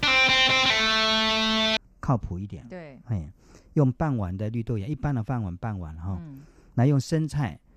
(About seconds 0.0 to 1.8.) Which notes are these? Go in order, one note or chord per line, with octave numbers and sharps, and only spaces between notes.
D4
C4
C4
C4
C4
A3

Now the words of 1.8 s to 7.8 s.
靠谱一点。对，哎，用半碗的绿豆芽，一般的饭碗半碗哈。嗯那用生菜，